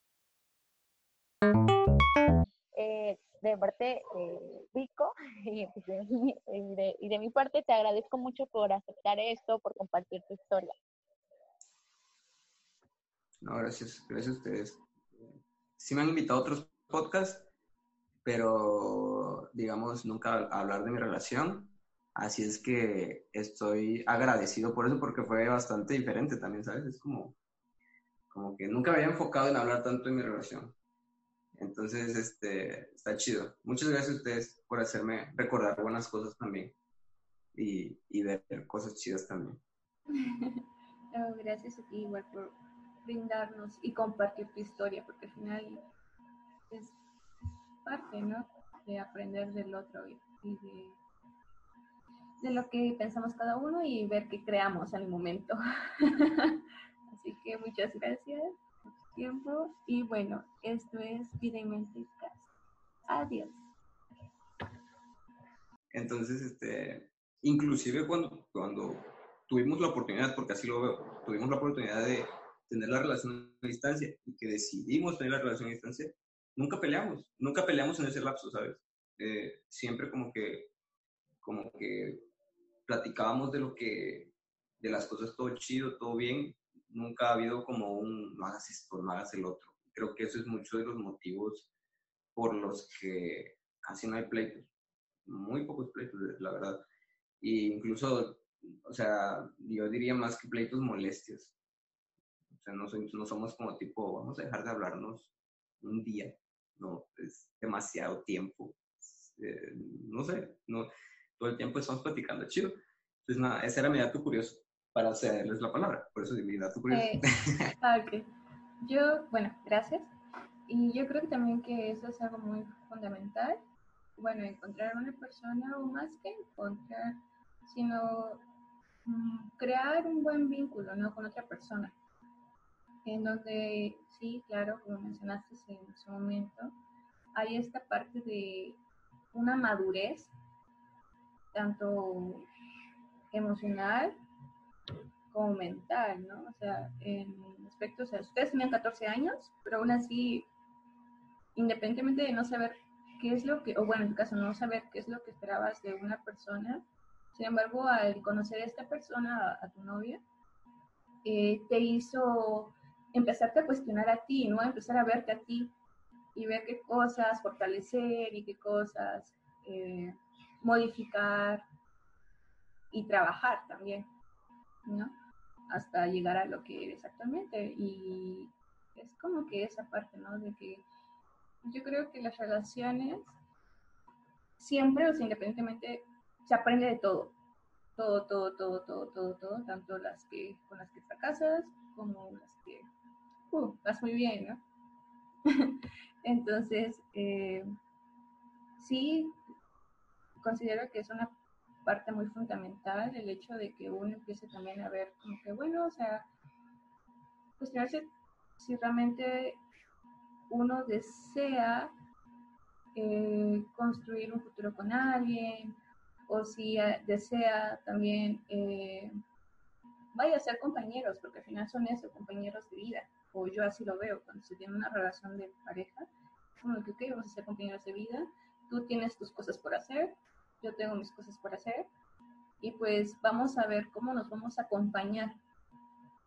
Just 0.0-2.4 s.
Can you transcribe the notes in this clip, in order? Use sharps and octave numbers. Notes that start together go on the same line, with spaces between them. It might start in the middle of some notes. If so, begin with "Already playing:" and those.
G#3
A2
G4
C#2
C#6
D4
E2